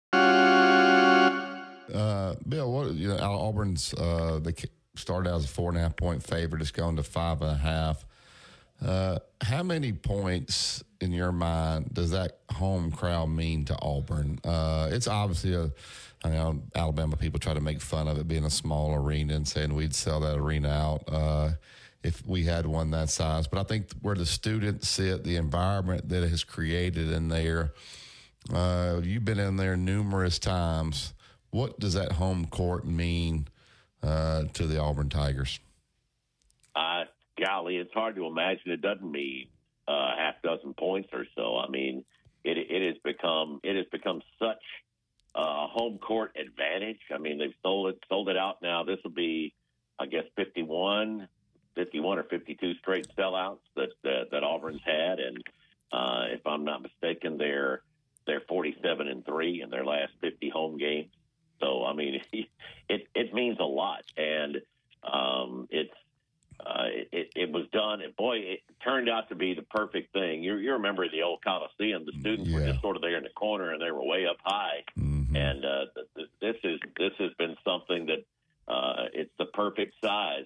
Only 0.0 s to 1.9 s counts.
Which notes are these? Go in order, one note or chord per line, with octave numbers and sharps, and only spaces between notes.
G3 C#4 F4 F#4 F#5 F6